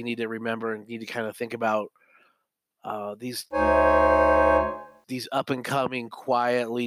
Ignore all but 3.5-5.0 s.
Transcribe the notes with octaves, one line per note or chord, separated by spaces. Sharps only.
D2 D#4 C5 C#5 G#5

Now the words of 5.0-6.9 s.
these up and coming, quietly